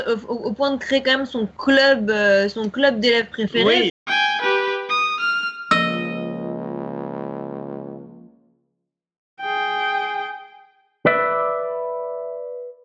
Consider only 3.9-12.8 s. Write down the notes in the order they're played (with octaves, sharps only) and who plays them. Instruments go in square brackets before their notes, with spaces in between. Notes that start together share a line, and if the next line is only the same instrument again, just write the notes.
[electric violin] G5 G#5
G4 B4
D#6
F6
[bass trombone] C#2 [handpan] F3 A#3 [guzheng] D#5 [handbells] E6
[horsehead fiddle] G#4 G5
[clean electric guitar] B4 D5 E5